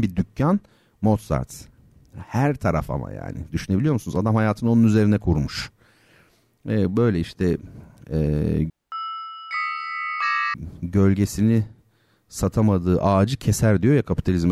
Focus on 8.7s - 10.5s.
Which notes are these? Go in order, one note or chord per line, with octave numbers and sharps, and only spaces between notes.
E6
D#6 B6 C#7
D6 E6 G#6 A#6 C#7 E7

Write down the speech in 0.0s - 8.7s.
bir dükkan Mozart. Her taraf ama yani. Düşünebiliyor musunuz? Adam hayatını onun üzerine kurmuş. Ee, böyle işte e,